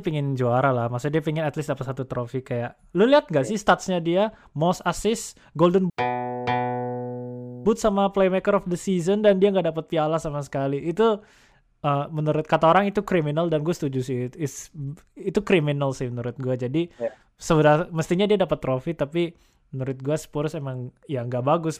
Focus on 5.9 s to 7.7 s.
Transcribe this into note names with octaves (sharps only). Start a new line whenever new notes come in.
B2
B2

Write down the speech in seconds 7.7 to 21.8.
boot sama playmaker of the season dan dia nggak dapat piala sama sekali. Itu uh, menurut kata orang itu kriminal dan gue setuju sih it is, itu kriminal sih menurut gue jadi yeah. sebenarnya mestinya dia dapat trofi tapi menurut gue Spurs emang ya nggak bagus